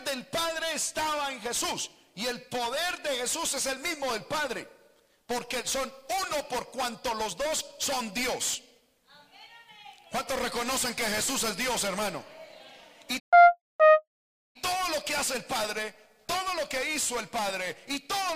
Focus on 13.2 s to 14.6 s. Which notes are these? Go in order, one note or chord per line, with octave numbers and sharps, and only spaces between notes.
F5
D#5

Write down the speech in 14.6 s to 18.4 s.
todo lo que hace el Padre lo que hizo el Padre y todo